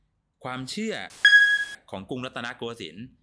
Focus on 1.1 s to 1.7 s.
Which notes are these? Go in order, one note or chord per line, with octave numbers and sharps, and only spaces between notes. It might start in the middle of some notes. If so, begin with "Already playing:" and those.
G#6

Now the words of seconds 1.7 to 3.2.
ของกรุงรัตนโกสินทร์